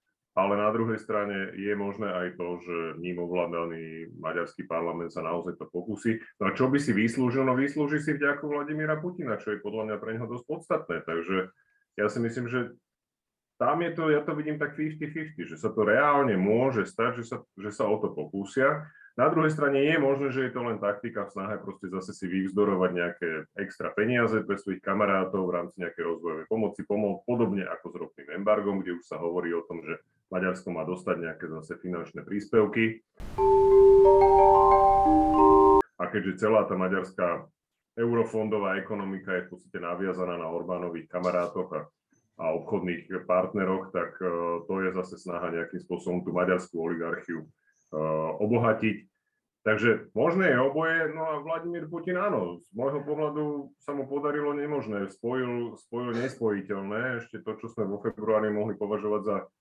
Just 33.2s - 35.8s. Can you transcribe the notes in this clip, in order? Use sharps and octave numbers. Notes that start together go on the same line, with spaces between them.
G4 A5
G4
D5 A#5
G5
D5 A5
C6
D5 G5
D#4
C6
G4 A#5